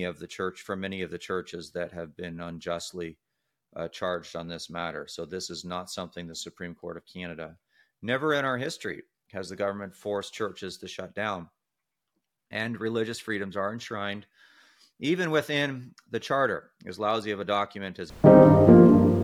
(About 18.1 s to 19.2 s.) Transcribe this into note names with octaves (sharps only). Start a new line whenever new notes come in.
D#3 G3 C4 D#4
G2
F3 A#3
G2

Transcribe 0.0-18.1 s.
of the church from any of the churches that have been unjustly uh, charged on this matter. So this is not something the Supreme Court of Canada, never in our history has the government forced churches to shut down. And religious freedoms are enshrined even within the charter, as lousy of a document as